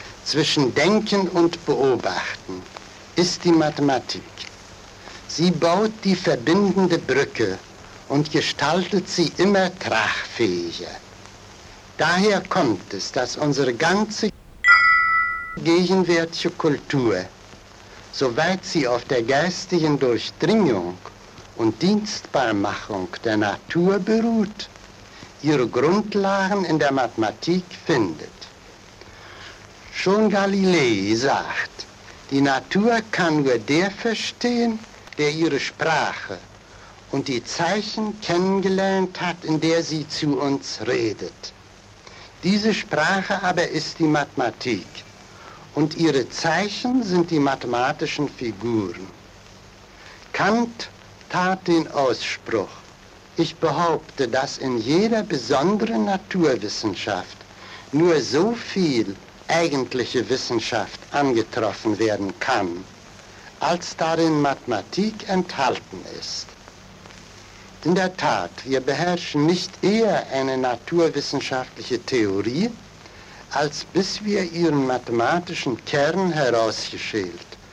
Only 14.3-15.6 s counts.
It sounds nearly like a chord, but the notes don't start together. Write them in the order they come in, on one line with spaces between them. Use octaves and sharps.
B6 F6 E6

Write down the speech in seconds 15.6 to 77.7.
gegenwärtige Kultur, soweit sie auf der geistigen Durchdringung und Dienstbarmachung der Natur beruht, ihre Grundlagen in der Mathematik findet. Schon Galilei sagt, die Natur kann nur der verstehen, der ihre Sprache und die Zeichen kennengelernt hat, in der sie zu uns redet. Diese Sprache aber ist die Mathematik und ihre Zeichen sind die mathematischen Figuren. Kant tat den Ausspruch, ich behaupte, dass in jeder besonderen Naturwissenschaft nur so viel eigentliche Wissenschaft angetroffen werden kann, als darin Mathematik enthalten ist. In der Tat, wir beherrschen nicht eher eine naturwissenschaftliche Theorie, als bis wir ihren mathematischen Kern herausgeschält